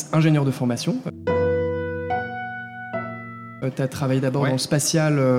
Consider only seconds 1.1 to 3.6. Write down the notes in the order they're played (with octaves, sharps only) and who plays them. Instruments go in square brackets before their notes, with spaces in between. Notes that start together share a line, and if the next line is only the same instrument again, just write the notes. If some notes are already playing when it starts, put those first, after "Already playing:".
Already playing: [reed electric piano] F#2 E3 A#3 E4
[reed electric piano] F#2 E3 A#3 E4 [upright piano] B4
[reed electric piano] A#2 F#3 A#3 [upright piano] F#5
[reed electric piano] A#2 F#3 A#3 [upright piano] E5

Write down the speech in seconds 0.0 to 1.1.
ingénieur de formation.